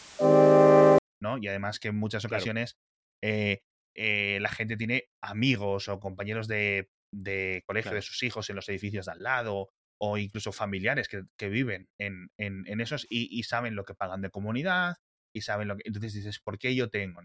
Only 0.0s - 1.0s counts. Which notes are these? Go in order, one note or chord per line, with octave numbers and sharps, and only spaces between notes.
D#3 G#3 C4 G4 D5